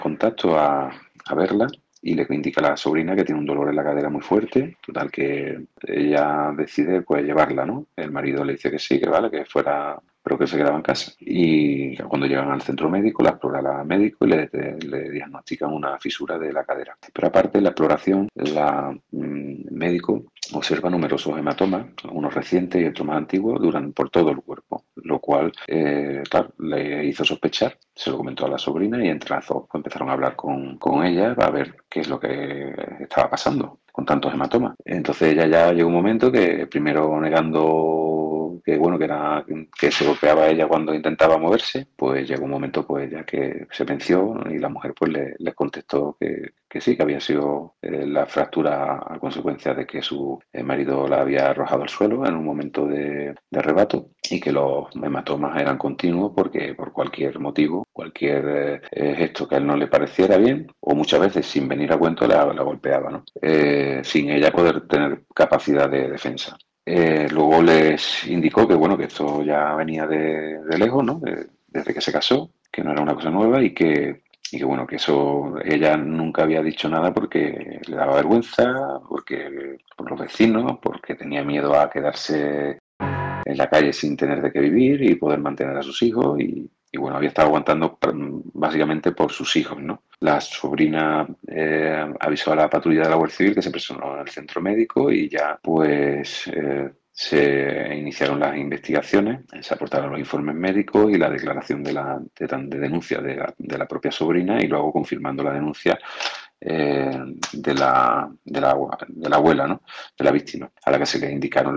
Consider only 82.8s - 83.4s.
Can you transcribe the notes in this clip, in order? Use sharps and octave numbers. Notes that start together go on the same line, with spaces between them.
F#1 F#2 C#3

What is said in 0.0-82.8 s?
contacto a, a verla y le indica a la sobrina que tiene un dolor en la cadera muy fuerte, total que ella decide pues llevarla, ¿no? El marido le dice que sí, que vale, que fuera, pero que se quedaba en casa. Y cuando llegan al centro médico, la explora la médico y le, diagnostican una fisura de la cadera. Pero aparte, la exploración, la mm, médico observa numerosos hematomas, unos recientes y otros más antiguos, duran por todo el cuerpo, lo cual, eh, le hizo sospechar, se lo comentó a la sobrina y entre empezaron a hablar con, con ella a ver qué es lo que estaba pasando con tantos hematomas. Entonces ella ya llegó un momento que primero negando que bueno que era que se golpeaba ella cuando intentaba moverse, pues llegó un momento pues ya que se venció y la mujer pues le, contestó que, que, sí, que había sido eh, la fractura a consecuencia de que su eh, marido la había arrojado al suelo en un momento de, de arrebato y que los hematomas eran continuos porque por cualquier motivo, cualquier eh, gesto que a él no le pareciera bien o muchas veces sin venir a cuento la, la golpeaba, ¿no? Eh, sin ella poder tener capacidad de defensa. Eh, luego les indicó que bueno que esto ya venía de, de lejos, ¿no? desde que se casó, que no era una cosa nueva y que y que bueno, que eso ella nunca había dicho nada porque le daba vergüenza, porque por los vecinos, porque tenía miedo a quedarse